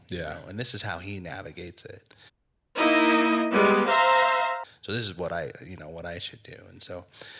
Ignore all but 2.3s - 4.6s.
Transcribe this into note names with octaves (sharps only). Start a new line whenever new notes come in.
A#3 D#4 E4 D#5
G3 G#3 B3
C5 E5 F5 A#5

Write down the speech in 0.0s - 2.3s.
you Yeah. know, and this is how he navigates it.